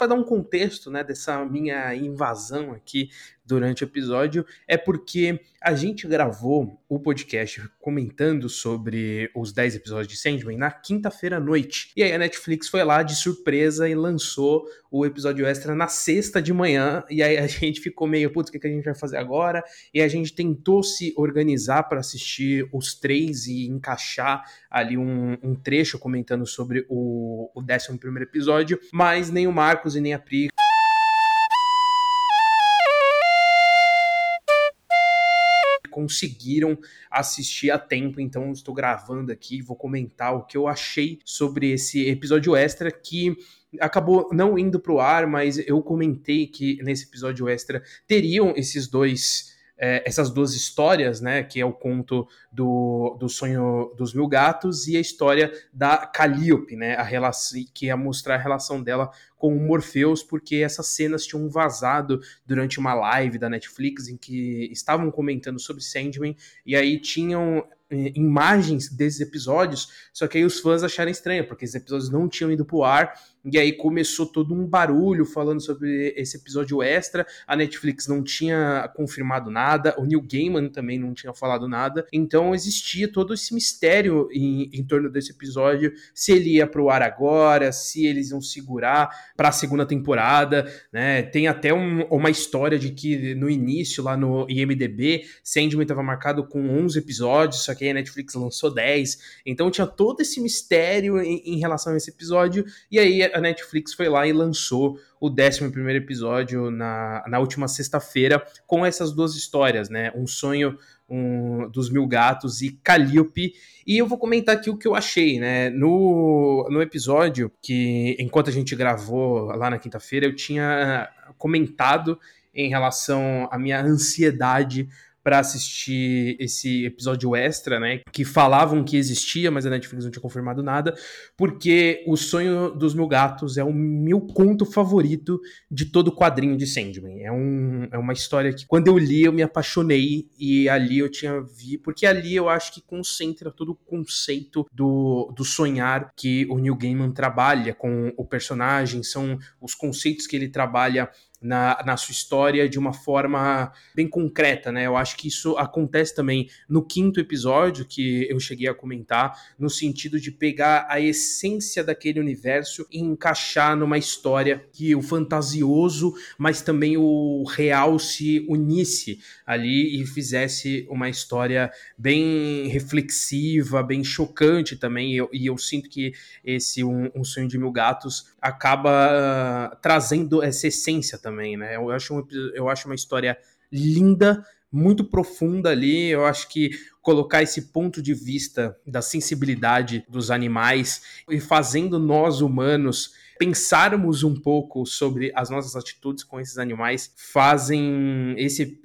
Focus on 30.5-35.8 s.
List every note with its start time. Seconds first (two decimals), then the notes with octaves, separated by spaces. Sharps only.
30.58 G#5
30.70 A5
31.50 A5
31.55 B5
32.30 G#5
32.39 A5
32.60 G#5
32.80 F5
32.86 C#5
32.91 D5
33.01 C#5
33.11 D5
33.22 F5
34.48 D5
34.90 F5
35.63 C#5